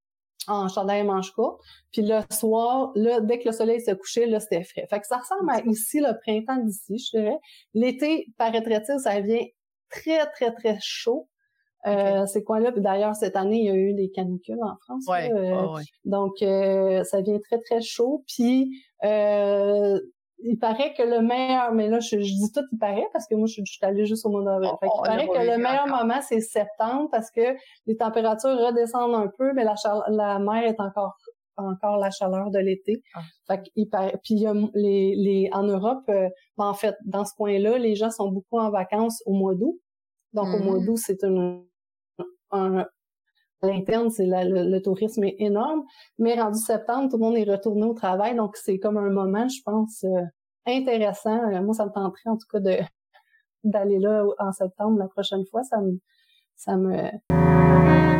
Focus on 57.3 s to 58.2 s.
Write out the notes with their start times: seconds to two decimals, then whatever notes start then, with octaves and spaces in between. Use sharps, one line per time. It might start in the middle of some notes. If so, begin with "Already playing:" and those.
Already playing: E2 C#3 F#3
57.85 D#4